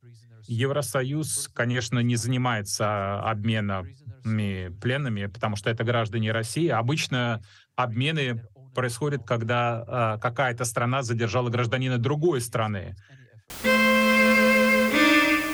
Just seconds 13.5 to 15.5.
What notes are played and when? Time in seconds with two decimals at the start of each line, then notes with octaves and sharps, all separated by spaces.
13.63 A3 C5
14.91 D4 D#4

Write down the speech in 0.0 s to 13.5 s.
Евросоюз, конечно, не занимается обменами пленными, потому что это граждане России. Обычно обмены происходят, когда э, какая-то страна задержала гражданина другой страны.